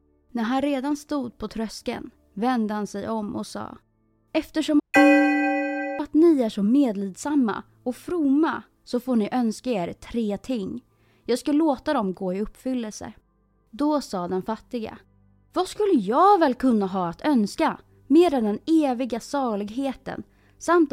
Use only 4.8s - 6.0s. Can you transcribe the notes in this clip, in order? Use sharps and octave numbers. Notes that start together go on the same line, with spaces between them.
D4 C#5 G5 G6 B6 D#7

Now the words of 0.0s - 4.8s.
När han redan stod på tröskeln vände han sig om och sa Eftersom